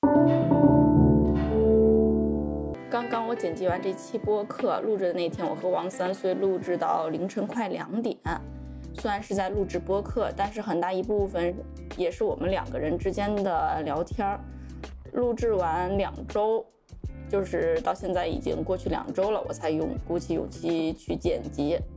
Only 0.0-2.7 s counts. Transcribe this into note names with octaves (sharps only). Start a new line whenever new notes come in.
D4
C3 E4
E3
D4
D4
D2 E4
D2
D3
A3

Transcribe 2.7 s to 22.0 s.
刚刚我剪辑完这期播客，录制的那天，我和王三岁录制到凌晨快两点。虽然是在录制播客，但是很大一部分也是我们两个人之间的聊天儿。录制完两周，就是到现在已经过去两周了，我才用鼓起勇气去剪辑，